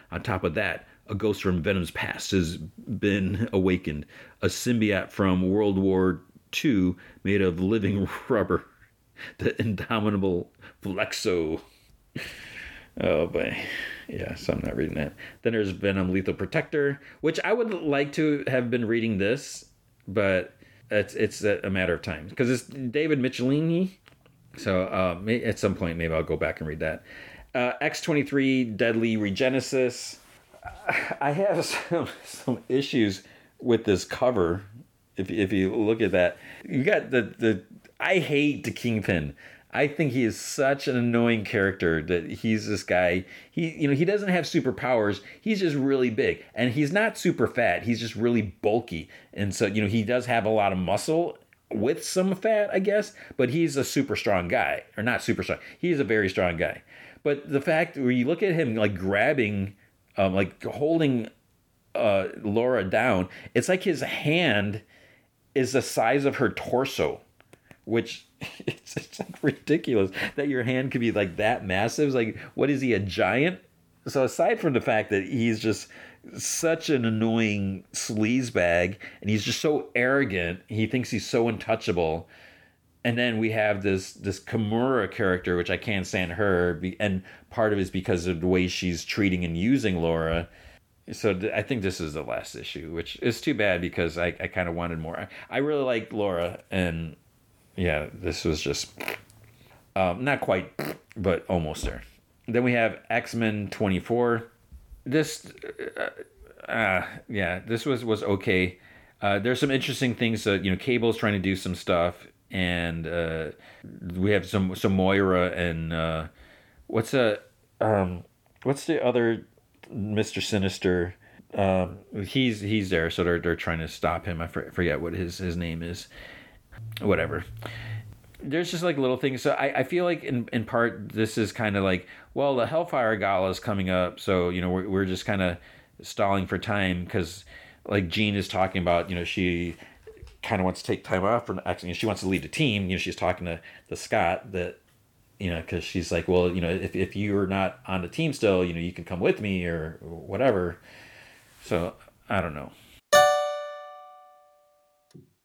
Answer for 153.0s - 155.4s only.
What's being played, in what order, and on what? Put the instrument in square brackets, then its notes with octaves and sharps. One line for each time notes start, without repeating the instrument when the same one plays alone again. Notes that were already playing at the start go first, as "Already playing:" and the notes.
[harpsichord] D5 F#5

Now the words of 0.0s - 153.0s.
On top of that, a ghost from Venom's past has been awakened. A symbiote from World War II made of living rubber. The indomitable Flexo. Oh boy. Yeah, so I'm not reading that. Then there's Venom Lethal Protector, which I would like to have been reading this, but it's it's a matter of time because it's David Michelinie so uh, at some point, maybe I'll go back and read that. Uh, X23 Deadly Regenesis. I have some, some issues with this cover. If, if you look at that, you got the, the I hate the Kingpin. I think he is such an annoying character that he's this guy. He you know he doesn't have superpowers. He's just really big, and he's not super fat. He's just really bulky, and so you know he does have a lot of muscle with some fat, I guess, but he's a super strong guy, or not super strong. He's a very strong guy. But the fact where you look at him like grabbing, um, like holding uh, Laura down, it's like his hand is the size of her torso, which it's, it's like ridiculous that your hand could be like that massive. It's like, what is he, a giant? So aside from the fact that he's just such an annoying sleazebag and he's just so arrogant, he thinks he's so untouchable. And then we have this this Kimura character, which I can't stand her, and part of it is because of the way she's treating and using Laura. So I think this is the last issue, which is too bad because I, I kind of wanted more. I, I really like Laura, and yeah, this was just um, not quite, but almost there. Then we have X Men 24. This, uh, uh, yeah, this was was okay. Uh, there's some interesting things. Uh, you know, Cable's trying to do some stuff, and uh, we have some some Moira and uh, what's a um, what's the other Mister Sinister? Um, he's he's there, so they're they're trying to stop him. I forget what his his name is. Whatever there's just like little things. So I, I feel like in, in part this is kind of like, well, the Hellfire Gala is coming up, so you know we're we're just kind of stalling for time because like Jean is talking about, you know, she kind of wants to take time off from acting. She wants to lead the team. You know, she's talking to the Scott that you know because she's like, well, you know, if if you're not on the team still, you know, you can come with me or whatever. So I don't know.